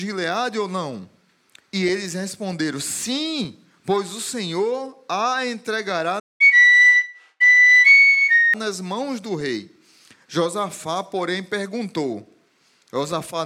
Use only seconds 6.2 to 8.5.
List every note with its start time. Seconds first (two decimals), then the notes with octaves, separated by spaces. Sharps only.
6.41 C#7
6.52 B6
7.41 B6
7.85 C#7
8.30 A#6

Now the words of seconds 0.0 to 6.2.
Gileade ou não? E eles responderam: Sim, pois o Senhor a entregará